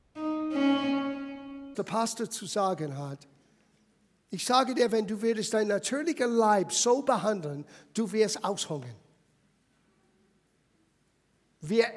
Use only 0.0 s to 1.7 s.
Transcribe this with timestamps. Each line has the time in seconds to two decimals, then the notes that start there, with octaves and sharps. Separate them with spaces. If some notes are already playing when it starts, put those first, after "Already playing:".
0.16 D#4
0.52 C#4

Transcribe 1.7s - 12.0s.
der Pastor zu sagen hat. Ich sage dir, wenn du würdest dein natürlicher Leib so behandeln, du wirst aushungern. Wir